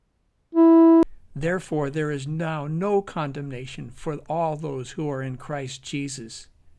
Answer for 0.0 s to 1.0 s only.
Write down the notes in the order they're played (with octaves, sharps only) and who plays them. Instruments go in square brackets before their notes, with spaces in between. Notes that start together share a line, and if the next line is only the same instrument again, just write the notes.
[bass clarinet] E4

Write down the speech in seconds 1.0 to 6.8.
Therefore, there is now no condemnation for all those who are in Christ Jesus.